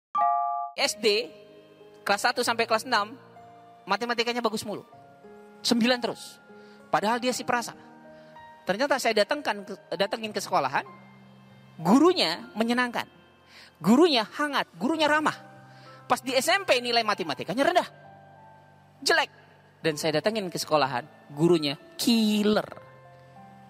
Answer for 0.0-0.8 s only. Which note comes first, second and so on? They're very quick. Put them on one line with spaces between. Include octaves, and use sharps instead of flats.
D6 G#5 F5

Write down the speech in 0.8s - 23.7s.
SD kelas 1 sampai kelas 6 matematikanya bagus mulu. 9 terus. Padahal dia si perasa. Ternyata saya datangkan datengin ke sekolahan, gurunya menyenangkan. Gurunya hangat, gurunya ramah. Pas di SMP nilai matematikanya rendah. Jelek. Dan saya datengin ke sekolahan, gurunya killer.